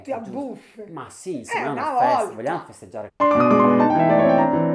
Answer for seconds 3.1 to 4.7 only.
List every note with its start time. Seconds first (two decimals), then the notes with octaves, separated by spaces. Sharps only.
3.20 D4 C6
3.31 D6
3.35 B2
3.40 D#6
3.50 G#3 D6
3.59 C6
3.64 B3
3.79 D#4 A5
3.90 G5
3.95 E3 E5
4.09 A3 D5
4.19 C#5
4.24 C4 G5
4.38 D4 A#5
4.53 E3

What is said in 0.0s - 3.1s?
Ti abbuffi. Ma sì, insomma, Eh, è una una festa, vogliamo festeggiare Eh.